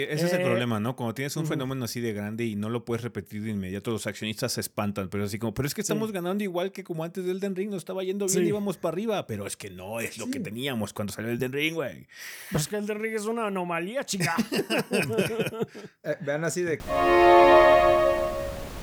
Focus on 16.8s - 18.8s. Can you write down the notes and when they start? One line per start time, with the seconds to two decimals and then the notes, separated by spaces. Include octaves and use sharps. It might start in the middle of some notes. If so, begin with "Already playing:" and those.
16.91 C#4 F4 A4 C#5 D#5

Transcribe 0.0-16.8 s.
ese es el Eh, problema, ¿no? Cuando tienes un fenómeno así de grande y no lo puedes repetir de inmediato, los accionistas se espantan, pero así como, pero es que estamos ganando igual que como antes del Den Ring, nos estaba yendo bien, Sí. íbamos para arriba, pero es que no es lo que teníamos cuando salió el Den Ring, güey. Pues que el de Ring es una anomalía, chica. Eh, vean así de